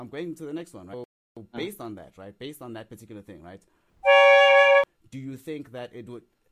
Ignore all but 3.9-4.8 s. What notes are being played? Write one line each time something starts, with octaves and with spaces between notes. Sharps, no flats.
C#5 G5 A#5